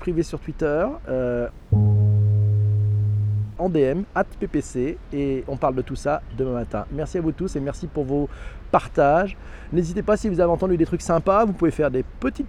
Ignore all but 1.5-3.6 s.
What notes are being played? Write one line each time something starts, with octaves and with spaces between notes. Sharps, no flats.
G#2 G#3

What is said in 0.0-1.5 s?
privés sur Twitter, euh,